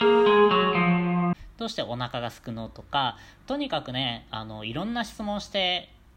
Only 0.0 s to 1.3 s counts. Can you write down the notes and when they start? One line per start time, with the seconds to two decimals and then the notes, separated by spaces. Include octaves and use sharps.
0.01 A#3 G#4
0.26 G#3
0.51 F#3
0.75 F3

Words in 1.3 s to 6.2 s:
どうしてお腹がすくのとか、とにかくね、あの、いろんな質問して、